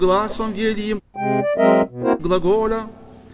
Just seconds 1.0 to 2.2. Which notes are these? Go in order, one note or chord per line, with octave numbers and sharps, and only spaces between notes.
C3 G#3 G5
D5
F#3 G#3 C4 A#4 D#5 E5
B2
A#3 C4 E4 F#4 A#4 C5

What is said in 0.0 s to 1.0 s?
гласом велиим